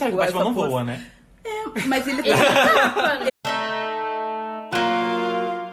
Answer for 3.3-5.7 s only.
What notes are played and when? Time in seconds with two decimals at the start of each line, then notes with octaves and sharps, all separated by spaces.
3.45 A3 D#4 E5
4.73 F#3 A#3 F4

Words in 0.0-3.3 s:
sabe que o Batman não voa, né? É, mas ele tem. Ele capa,